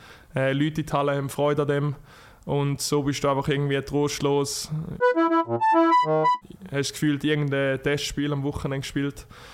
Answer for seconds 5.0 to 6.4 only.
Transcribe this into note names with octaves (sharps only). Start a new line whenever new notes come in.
B4
E4
E4
A#2
A5
E4
B5
D#3
B5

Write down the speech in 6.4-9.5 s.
hast gefühlt irgendein Testspiel am Wochenende gespielt